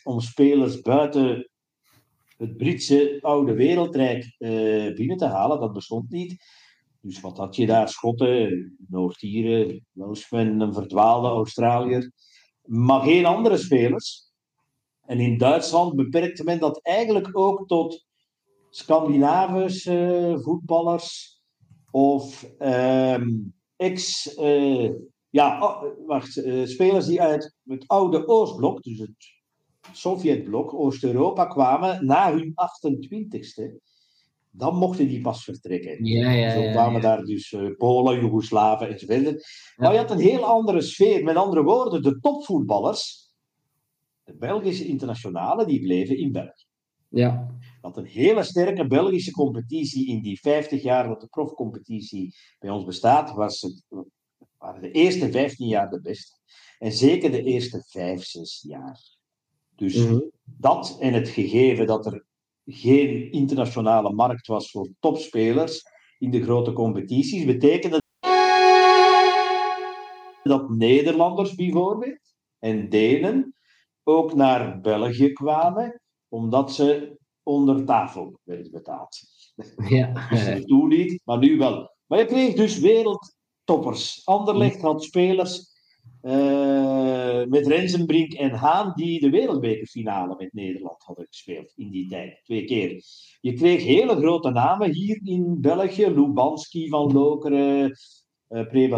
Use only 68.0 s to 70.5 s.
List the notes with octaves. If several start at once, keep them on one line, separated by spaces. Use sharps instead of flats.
F#4 G#4 G#5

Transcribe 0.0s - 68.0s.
om spelers buiten het Britse oude wereldrijk eh, binnen te halen. Dat bestond niet. Dus wat had je daar? Schotten, Noord-Ieren, Welshmen, een verdwaalde Australiër. Maar geen andere spelers. En in Duitsland beperkte men dat eigenlijk ook tot Scandinavische voetballers of ehm, ex, eh, ja, oh, wacht, eh, spelers die uit het oude Oostblok, dus het Sovjetblok, Oost-Europa kwamen na hun 28ste. Dan mochten die pas vertrekken. Ja, ja, Zo kwamen ja. daar dus eh, Polen, Joegoslaven enzovoort. Maar je had een heel andere sfeer. Met andere woorden, de topvoetballers, de Belgische internationalen, die bleven in België. Ja, Dat een hele sterke Belgische competitie in die 50 jaar dat de profcompetitie bij ons bestaat, was het, waren de eerste 15 jaar de beste. En zeker de eerste 5, 6 jaar. Dus Mhm. dat en het gegeven dat er geen internationale markt was voor topspelers in de grote competities, betekende